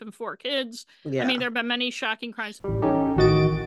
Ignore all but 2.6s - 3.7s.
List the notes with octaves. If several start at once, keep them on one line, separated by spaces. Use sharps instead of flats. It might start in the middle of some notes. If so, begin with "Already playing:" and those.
A1 G3
C#4 D#4 G4 A4
A1 D#3 F#4 D#5 A6 D7